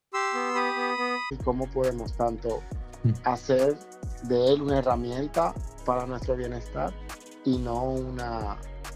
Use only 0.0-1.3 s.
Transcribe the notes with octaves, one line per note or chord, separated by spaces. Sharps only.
G4 C6 E6
B3
G4 B5 D#6
B3
B3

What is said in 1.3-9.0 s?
y cómo podemos tanto mm. hacer de él una herramienta para nuestro bienestar y no una,